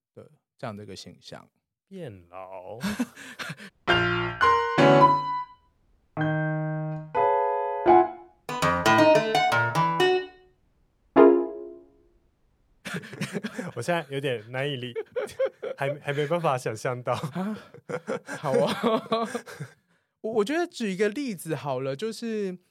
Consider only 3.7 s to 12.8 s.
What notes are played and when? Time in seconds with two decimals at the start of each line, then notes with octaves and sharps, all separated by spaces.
3.88 A#1 F4 G6 F7
4.41 A#4 C6 F#6
4.78 D3 E3 A3 B3 C#4 F#4
5.01 B5
6.17 D#3 G6
7.15 G#4 B4 C#5 F5 A5
7.86 E4 F4 F#5 G#5
8.49 B3
8.62 F2
8.86 A2
8.98 D#4
9.15 A3
9.35 F#5
9.52 A#2
9.75 E3
10.00 F#4
11.16 C#4 E4 F4 G#4 A#4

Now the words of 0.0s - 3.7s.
的这样的一个形象。变老，